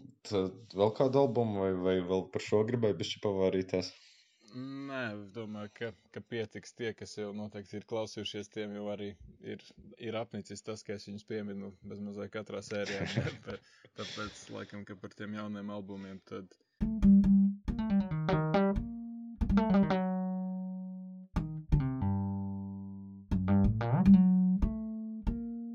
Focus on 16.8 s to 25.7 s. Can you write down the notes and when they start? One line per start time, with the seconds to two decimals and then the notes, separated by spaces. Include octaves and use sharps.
16.81 A3
17.02 G3
17.24 G3
17.68 A#3
17.79 A3
17.90 G3
18.00 F#3
18.11 D#3
18.28 F#3
18.33 D#3
18.54 G3
18.76 A#3
19.41 A#3
19.49 G3
19.57 A3
19.70 F#3
19.74 G3
19.83 D#3
19.90 F#3
21.36 D#3
21.72 D3
21.80 C3
22.01 G2
23.31 F#2
23.48 G2
23.64 A2
23.81 A#2
23.97 F#3
24.06 G3
24.14 F#3
24.62 A3
25.27 A#3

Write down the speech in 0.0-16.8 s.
tad vēl kādu albumu vai, vai vēl par šo gribēju bišķi pavārīties? Nē, es domāju, ka, ka pietiks tie, kas jau noteikti ir klausījušies, tiem jau arī ir, ir apnicis tas, ka es viņus pieminu bezmazliet katrā sērijā. Tāpēc, laikam, ka par tiem jauniem albumiem tad,